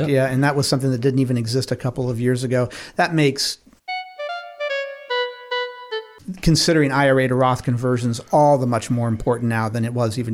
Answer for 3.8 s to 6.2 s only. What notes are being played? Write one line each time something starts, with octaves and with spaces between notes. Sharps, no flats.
F#5
D5
F5
D5
C#5
B4
B4
A4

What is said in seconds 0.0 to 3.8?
Yep. Yeah. And that was something that didn't even exist a couple of years ago. That makes